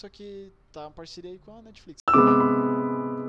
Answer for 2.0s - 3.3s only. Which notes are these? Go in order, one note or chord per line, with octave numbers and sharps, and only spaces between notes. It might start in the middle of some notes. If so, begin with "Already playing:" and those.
E6
C3 G#3 B3 D6
D6
B5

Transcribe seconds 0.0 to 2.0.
só que tá em parceria aí com a Netflix.